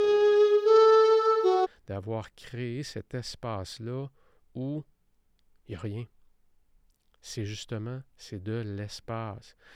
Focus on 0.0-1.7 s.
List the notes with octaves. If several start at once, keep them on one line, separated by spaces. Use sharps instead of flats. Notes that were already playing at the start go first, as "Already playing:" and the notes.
Already playing: G#4
A4
F#4